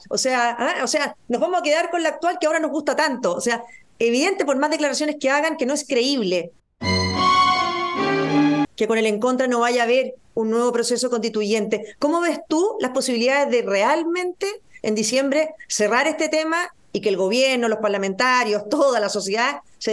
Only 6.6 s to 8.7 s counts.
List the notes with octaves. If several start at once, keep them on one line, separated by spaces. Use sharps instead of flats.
F#2 B5 C7
F#5 C6 C#6
F4
D#3 A3 C#4 G4
D4 G#5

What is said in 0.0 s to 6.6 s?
O sea, ¿ah? o sea, nos vamos a quedar con la actual que ahora nos gusta tanto. O sea, evidente por más declaraciones que hagan que no es creíble.